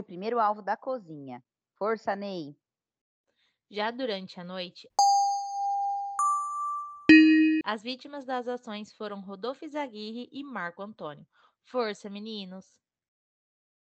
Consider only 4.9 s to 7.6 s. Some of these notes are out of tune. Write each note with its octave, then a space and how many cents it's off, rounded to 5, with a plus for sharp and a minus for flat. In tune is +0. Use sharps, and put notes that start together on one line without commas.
G5 +35
D6 -5
D#4 +15